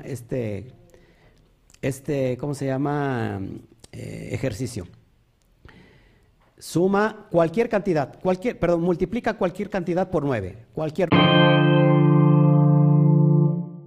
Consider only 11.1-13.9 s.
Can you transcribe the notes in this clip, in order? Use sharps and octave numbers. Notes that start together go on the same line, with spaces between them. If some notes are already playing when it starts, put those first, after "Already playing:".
D3 F3 C5 D#5 G5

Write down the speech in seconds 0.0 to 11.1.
Este, este, ¿cómo se llama? Eh, ejercicio. Suma cualquier cantidad, cualquier, perdón, multiplica cualquier cantidad por 9. Cualquier